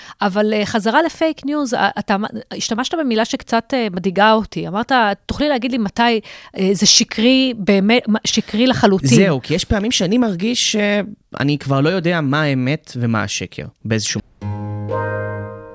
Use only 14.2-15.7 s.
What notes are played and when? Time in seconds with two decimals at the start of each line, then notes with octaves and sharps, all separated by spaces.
14.41 G#2
14.89 A#4 C5 D#5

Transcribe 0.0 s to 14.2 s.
אבל חזרה לפייק ניוז, אתה השתמשת במילה שקצת מדאיגה אותי. אמרת, תוכלי להגיד לי מתי זה שקרי, באמת, שקרי לחלוטין. זהו, כי יש פעמים שאני מרגיש שאני כבר לא יודע מה האמת ומה השקר באיזשהו